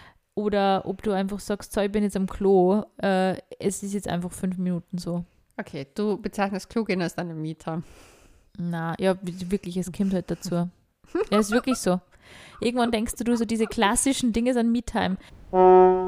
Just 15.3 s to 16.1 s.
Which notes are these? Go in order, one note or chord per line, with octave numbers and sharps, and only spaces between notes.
F#3